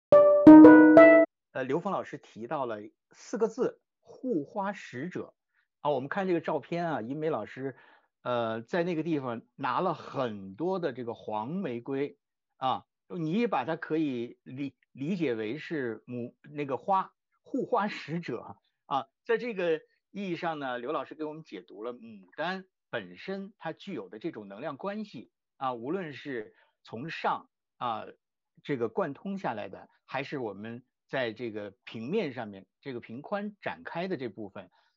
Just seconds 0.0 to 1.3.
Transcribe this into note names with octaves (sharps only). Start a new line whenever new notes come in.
D5
D#4
B4
E5